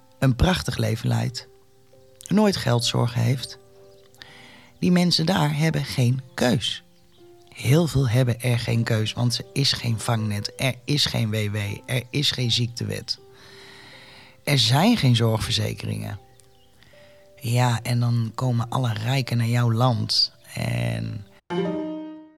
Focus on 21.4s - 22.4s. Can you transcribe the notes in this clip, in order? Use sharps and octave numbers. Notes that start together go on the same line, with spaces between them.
F3
G3
D#4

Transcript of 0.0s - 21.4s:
een prachtig leven leidt. Nooit geldzorgen heeft. Die mensen daar hebben geen keus. Heel veel hebben er geen keus, want er is geen vangnet, er is geen WW, er is geen ziektewet. Er zijn geen zorgverzekeringen. Ja, en dan komen alle rijken naar jouw land en